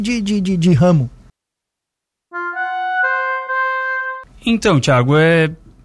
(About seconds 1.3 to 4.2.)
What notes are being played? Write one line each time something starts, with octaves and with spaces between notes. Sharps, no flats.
F4
F#5
C5
C5